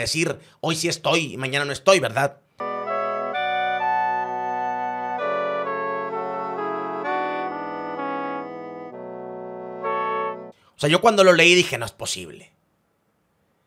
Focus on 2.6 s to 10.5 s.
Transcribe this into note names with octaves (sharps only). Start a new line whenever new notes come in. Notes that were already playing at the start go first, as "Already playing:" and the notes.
Already playing: B2 G#3 B3 B4 D5
C#5 E5
B2 F#3 B3 D5 F#5
F#5 A5
F#5 A5
C#3 F#3 A3 B4 D5
A4 C#5
F#4 A4
E4 G#4
G#2 E3 B3 D4 F#4
D4
C#4
B2 F#3 A3
A4 C#5